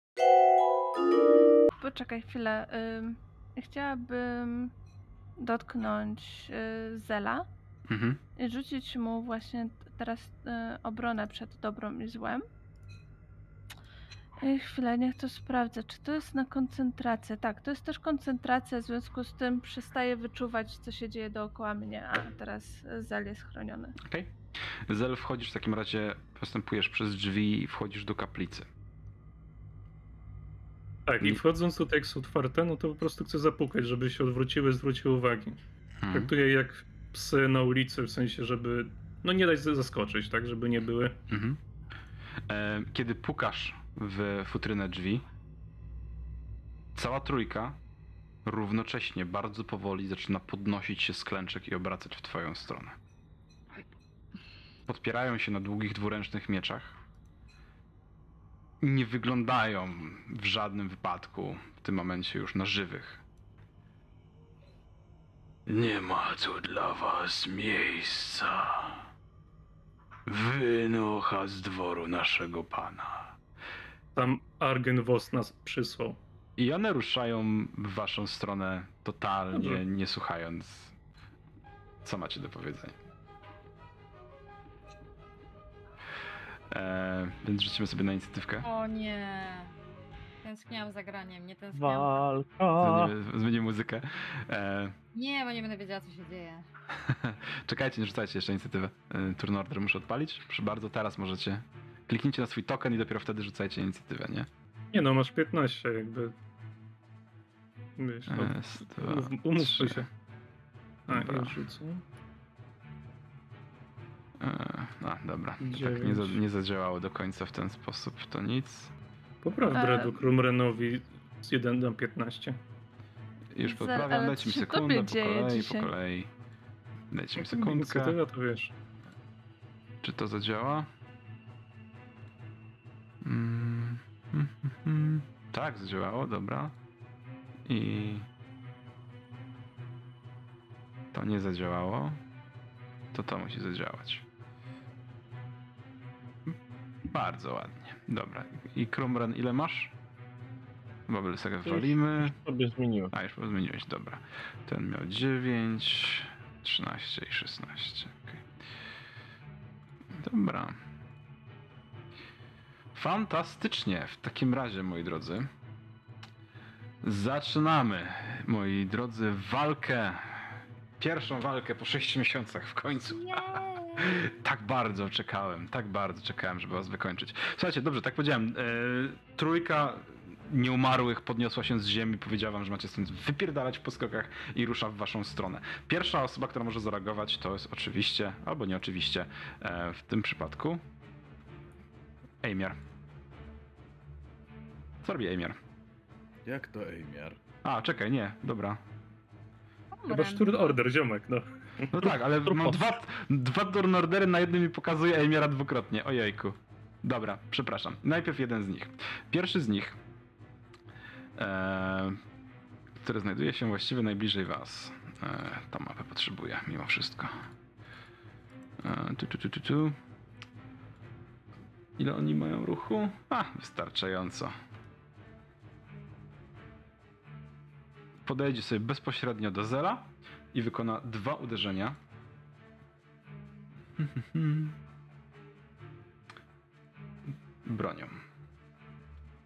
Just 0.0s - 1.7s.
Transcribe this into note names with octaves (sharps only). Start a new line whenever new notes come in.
F#4 B4 C5 E5 F#5 G5
G#5 B5
C#4 F4 A4 D#6
D4 E4 A#4 D5